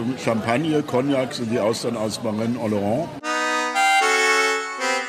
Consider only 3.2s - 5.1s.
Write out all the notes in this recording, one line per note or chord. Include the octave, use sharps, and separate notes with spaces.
B3 D#4
F5 G5
C#4 F#4 A4
B3 C4 G4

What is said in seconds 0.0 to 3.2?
Champagne, Cognac sind die Austern aus Marraine en Laurent.